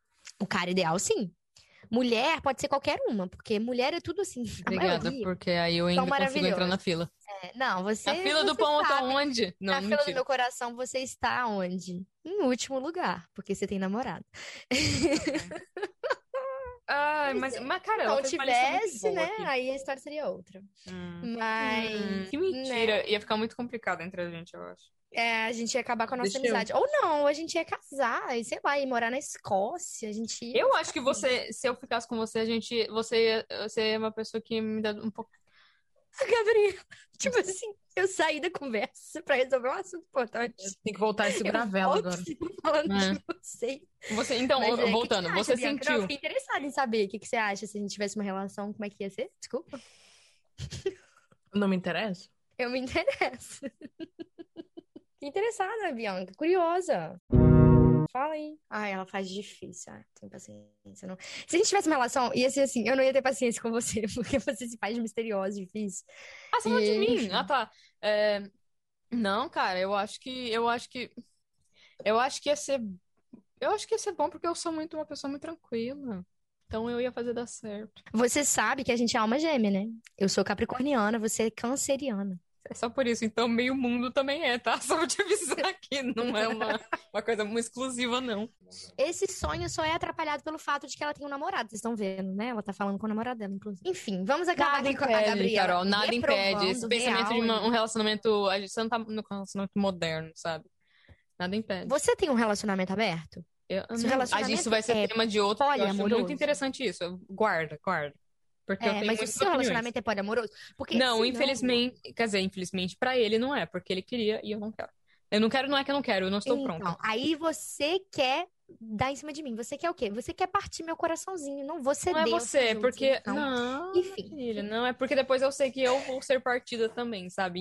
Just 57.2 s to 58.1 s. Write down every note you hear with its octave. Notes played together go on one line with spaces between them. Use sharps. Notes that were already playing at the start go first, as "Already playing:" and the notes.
G1 C2 G2 B2 D#3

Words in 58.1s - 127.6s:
Fala aí. Ai, ela faz difícil. Ah, tem paciência. Não. Se a gente tivesse uma relação, ia ser assim, eu não ia ter paciência com você, porque você se faz misteriosa, difícil. Ah, você e... de mim? Ah, tá. É... Não, cara, eu acho que. Eu acho que. Eu acho que ia ser. Eu acho que ia ser bom porque eu sou muito uma pessoa muito tranquila. Então eu ia fazer dar certo. Você sabe que a gente é alma gêmea, né? Eu sou capricorniana, você é canceriana. É só por isso. Então, meio mundo também é, tá? Só pra te avisar aqui. Não é uma, uma coisa muito exclusiva, não. Esse sonho só é atrapalhado pelo fato de que ela tem um namorado. Vocês estão vendo, né? Ela tá falando com o namorado dela, inclusive. Enfim, vamos acabar nada impede, com a Gabriela. Carol, nada impede. Esse pensamento real, de uma, um relacionamento. A gente não tá no relacionamento moderno, sabe? Nada impede. Você tem um relacionamento aberto? Eu, não, relacionamento isso vai ser é tema de outro. Olha, acho muito interessante isso. Guarda, guarda. Porque É, mas o seu opiniões. relacionamento é poliamoroso? Porque Não, senão- infelizmente, quer dizer, infelizmente pra ele não é, porque ele queria e eu não quero. Eu não quero, não é que eu não quero, eu não estou Então, pronta. aí você quer dar em cima de mim. Você quer o quê? Você quer partir meu coraçãozinho. Não vou ceder Não é você, porque. então. Não, Enfim. filha, não é porque depois eu sei que eu vou ser partida também, sabe?